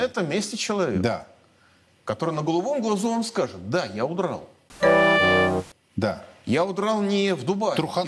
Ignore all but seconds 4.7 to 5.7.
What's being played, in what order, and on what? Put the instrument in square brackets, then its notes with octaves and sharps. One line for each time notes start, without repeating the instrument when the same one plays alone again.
[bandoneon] E3 G3 [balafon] B4 C#5 [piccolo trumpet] D5
[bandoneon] F#2 D#3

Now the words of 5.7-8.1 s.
да. Я удрал не в Дубай Труханул.